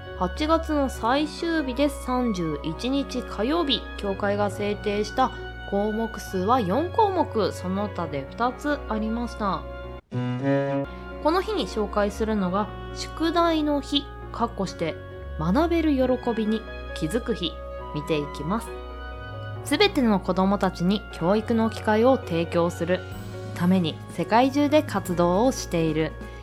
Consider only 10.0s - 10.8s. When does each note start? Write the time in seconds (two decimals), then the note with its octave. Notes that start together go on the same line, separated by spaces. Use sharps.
10.13 B2
10.43 C#3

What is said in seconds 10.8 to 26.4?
この日に紹介するのが、宿題の日、かっこして、学べる喜びに気づく日、見ていきます。すべての子供たちに教育の機会を提供する。ために世界中で活動をしている。